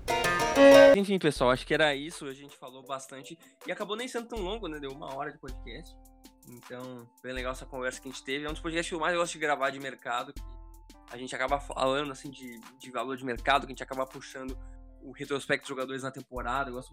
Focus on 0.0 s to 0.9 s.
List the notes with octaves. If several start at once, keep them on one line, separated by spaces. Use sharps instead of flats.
B3 F4 A#4
F3
A#3 D#4
A#3 C#4
D#4 F#4 A#4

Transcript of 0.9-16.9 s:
enfim, pessoal, acho que era isso. A gente falou bastante. E acabou nem sendo tão longo, né? Deu uma hora de podcast. Então, bem legal essa conversa que a gente teve. É um dos podcasts que eu mais gosto de gravar de mercado. A gente acaba falando, assim, de, de valor de mercado, que a gente acaba puxando o retrospecto de jogadores na temporada. Eu gosto